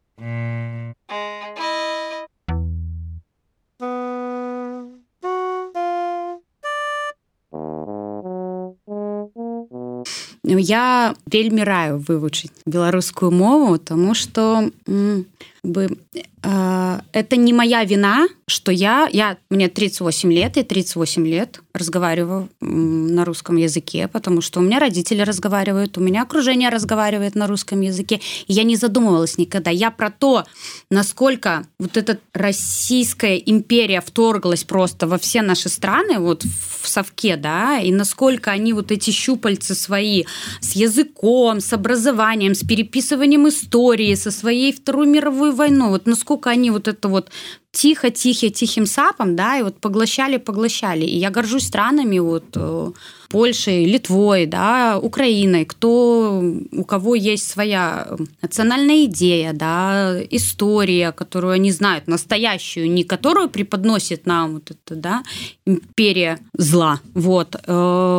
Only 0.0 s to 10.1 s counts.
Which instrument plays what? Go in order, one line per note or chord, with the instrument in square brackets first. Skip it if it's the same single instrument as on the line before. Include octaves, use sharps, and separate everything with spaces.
[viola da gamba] A#2
[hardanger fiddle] G#3
E4 D#5
[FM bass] E2
[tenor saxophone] B3
F#4
F4
[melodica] D5
[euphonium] D#2
G#2
F#3
G#3
A#3
B2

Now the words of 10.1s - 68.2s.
Я вельмі раю вывучыць беларускую мову, тому что бы э, это не моя вина, что я, я, мне 38 лет, и 38 лет разговариваю на русском языке, потому что у меня родители разговаривают, у меня окружение разговаривает на русском языке, и я не задумывалась никогда. Я про то, насколько вот эта Российская империя вторглась просто во все наши страны, вот в совке, да, и насколько они вот эти щупальцы свои с языком, с образованием, с переписыванием истории, со своей Второй мировой войной, вот насколько они вот это вот тихо, тихо, тихим сапом, да, и вот поглощали, поглощали. И я горжусь странами, вот э, Польшей, Литвой, да, Украиной, кто, у кого есть своя национальная идея, да, история, которую они знают, настоящую, не которую преподносит нам вот это, да, империя зла, вот, э,